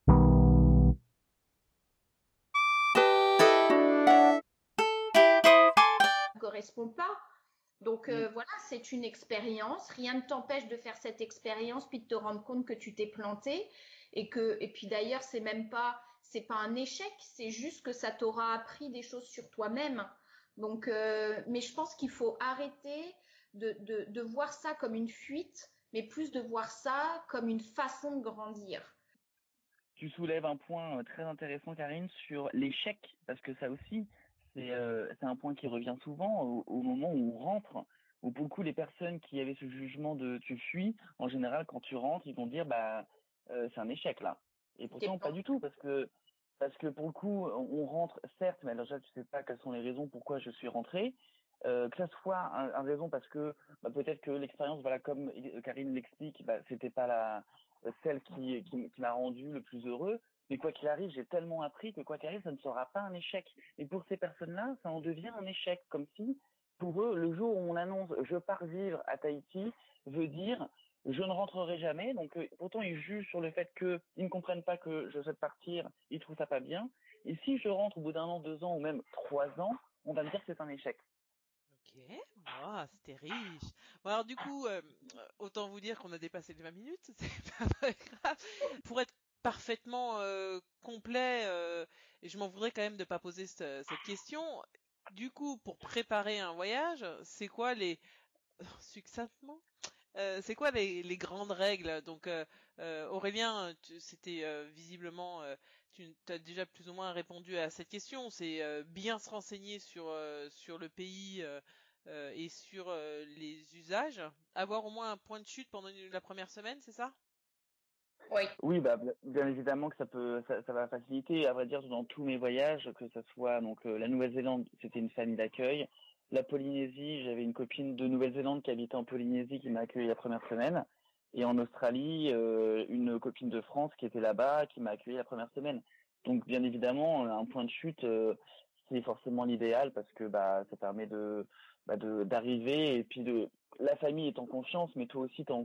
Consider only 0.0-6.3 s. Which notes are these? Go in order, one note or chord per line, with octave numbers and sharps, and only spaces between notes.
B1 D#3 G3 B3
D6
G4 B4 D#5 A5
E4 A4 B4 D#5
D4 F#4
C#5 E5 F#5
A4
E4 G4
E4 C5 D#6
A4 G#5 C6 D6
D5 G5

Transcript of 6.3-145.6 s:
correspond pas. Donc euh, voilà, c'est une expérience. Rien ne t'empêche de faire cette expérience puis de te rendre compte que tu t'es planté et que et puis d'ailleurs c'est même pas c'est pas un échec, c'est juste que ça t'aura appris des choses sur toi-même. Donc euh, mais je pense qu'il faut arrêter de, de, de voir ça comme une fuite, mais plus de voir ça comme une façon de grandir. Tu soulèves un point euh, très intéressant, Karine, sur l'échec, parce que ça aussi, c'est euh, un point qui revient souvent au, au, moment où on rentre, où beaucoup les personnes qui avaient ce jugement de tu fuis, en général, quand tu rentres, ils vont dire bah euh, c'est un échec là. Et pourtant pas du tout, parce que parce que pour le coup, on rentre certes, mais déjà tu sais pas quelles sont les raisons pourquoi je suis rentré. Euh, que ça soit un, raison parce que bah, peut-être que l'expérience, voilà, comme Karine l'explique, bah, c'était pas la celle qui m'a rendu le plus heureux. Mais quoi qu'il arrive, j'ai tellement appris que quoi qu'il arrive, ça ne sera pas un échec. Et pour ces personnes-là, ça en devient un échec, comme si pour eux, le jour où on annonce je pars vivre à Tahiti veut dire je ne rentrerai jamais. Donc euh, pourtant ils jugent sur le fait qu'ils ne comprennent pas que je souhaite partir, ils trouvent ça pas bien. Et si je rentre au bout d'un an, deux ans ou même trois ans, on va me dire que c'est un échec. Ok, oh, c'était riche. Bon alors du coup, euh, autant vous dire qu'on a dépassé les 20 minutes, c'est pas grave. Pour être parfaitement euh, complet, euh, et je m'en voudrais quand même de pas poser cette, cette question. Du coup, pour préparer un voyage, c'est quoi les succinctement euh, c'est quoi les, les, grandes règles? Donc euh, euh, Aurélien, c'était euh, visiblement, euh, tu as déjà plus ou moins répondu à cette question. C'est bien se renseigner sur sur le pays et sur les usages. Avoir au moins un point de chute pendant la première semaine, c'est ça? Oui. Oui, bah bien évidemment que ça peut, ça, ça, va faciliter. À vrai dire, dans tous mes voyages, que ce soit donc la Nouvelle-Zélande, c'était une famille d'accueil la Polynésie, j'avais une copine de Nouvelle-Zélande qui habitait en Polynésie qui m'a accueilli la première semaine. Et en Australie, euh, une copine de France qui était là-bas qui m'a accueilli la première semaine. Donc bien évidemment, un point de chute, euh, c'est forcément l'idéal parce que bah ça permet de bah d'arriver et puis de la famille est en confiance, mais toi aussi t'es en